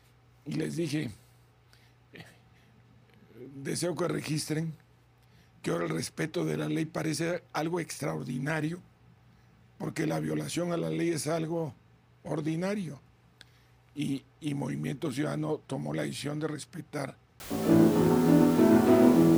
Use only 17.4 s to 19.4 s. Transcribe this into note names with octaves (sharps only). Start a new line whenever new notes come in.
A1
A2 E3 A3 D4
F#1
E2 B2
E2
E3 D4
E2
B2 A3 E4
B1
A2 F#3 B3 E4
E1
E3